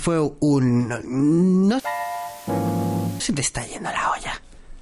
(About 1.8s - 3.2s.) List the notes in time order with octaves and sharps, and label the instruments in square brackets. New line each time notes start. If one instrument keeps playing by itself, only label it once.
[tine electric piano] D5 F5 A5 B5 A#6
G#2 E3 F3 A#3 C#4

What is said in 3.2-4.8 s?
se te está yendo la olla.